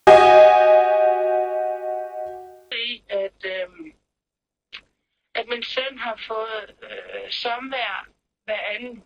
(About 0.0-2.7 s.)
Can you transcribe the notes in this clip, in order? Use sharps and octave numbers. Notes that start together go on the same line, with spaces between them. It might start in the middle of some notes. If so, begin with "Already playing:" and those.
F#4 G4 D#5 G#5